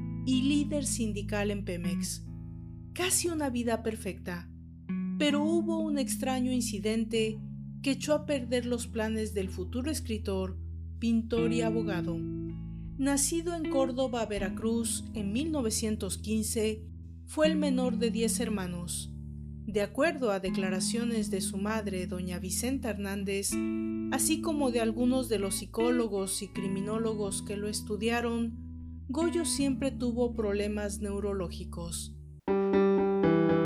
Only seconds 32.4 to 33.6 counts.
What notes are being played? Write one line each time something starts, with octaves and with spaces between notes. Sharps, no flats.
G3
G3
G3
E3
E3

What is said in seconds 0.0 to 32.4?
y líder sindical en Pemex. Casi una vida perfecta. Pero hubo un extraño incidente que echó a perder los planes del futuro escritor, pintor y abogado. Nacido en Córdoba, Veracruz, en 1915, fue el menor de diez hermanos. De acuerdo a declaraciones de su madre, doña Vicenta Hernández, así como de algunos de los psicólogos y criminólogos que lo estudiaron, Goyo siempre tuvo problemas neurológicos.